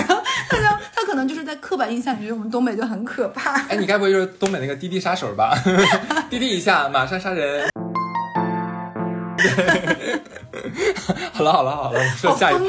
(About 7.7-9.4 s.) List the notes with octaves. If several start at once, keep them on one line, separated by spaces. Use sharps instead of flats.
A2 F3
C6
A#5
A2 F3 A5
A2 F3